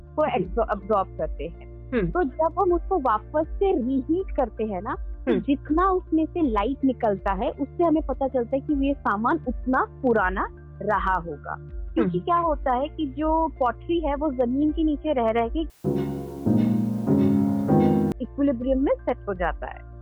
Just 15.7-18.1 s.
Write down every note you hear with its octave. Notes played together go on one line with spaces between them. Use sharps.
C#2 C#3 F#3
A#1 A#2 F3 G#3 D#4
G#1 F#2 C#3 G#3
F2 D#3 G#3 B3 F4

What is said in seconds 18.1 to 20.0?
इक्विलिब्रियम में सेट हो जाता है।